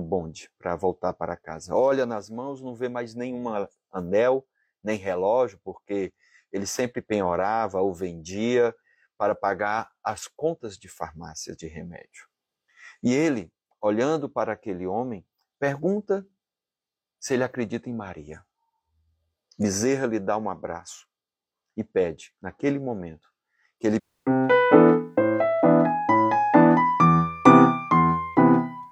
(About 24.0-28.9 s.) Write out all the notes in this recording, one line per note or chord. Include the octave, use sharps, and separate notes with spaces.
C3
B4
E3 B3 D4 A4
A2 C5
E5
E3 B3 D4 E5
G#5
A2 B5
G#5
E3 B3 D4 A5
B5
E2 D6
C3 E3 B3 D6
E2 C6
C3 E3 B3 B5